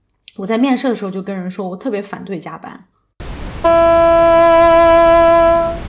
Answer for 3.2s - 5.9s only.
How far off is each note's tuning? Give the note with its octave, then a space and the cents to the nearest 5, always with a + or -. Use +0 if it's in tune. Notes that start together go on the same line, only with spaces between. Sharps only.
E4 +25